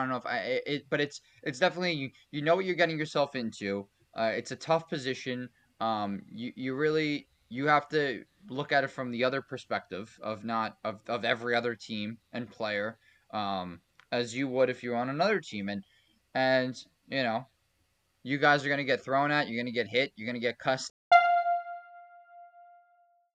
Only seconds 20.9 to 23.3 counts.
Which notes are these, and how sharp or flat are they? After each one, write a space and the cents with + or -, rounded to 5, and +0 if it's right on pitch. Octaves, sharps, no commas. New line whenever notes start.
F5 -5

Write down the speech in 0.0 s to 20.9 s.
I don't know if I. It, it- but it's it's definitely you. You know what you're getting yourself into. Uh, it's a tough position. Um, you you really you have to look at it from the other perspective of not of, of every other team and player. Um, as you would if you were on another team, and and you know, you guys are gonna get thrown at, you're gonna get hit, you're gonna get cussed